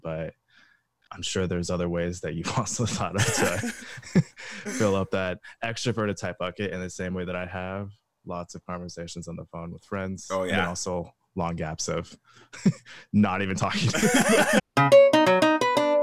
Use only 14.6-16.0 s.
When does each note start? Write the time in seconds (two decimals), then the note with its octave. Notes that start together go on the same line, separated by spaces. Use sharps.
14.77 C#3
14.92 C#5
15.13 D#4
15.26 F#3
15.42 D#4
15.61 B4
15.77 D4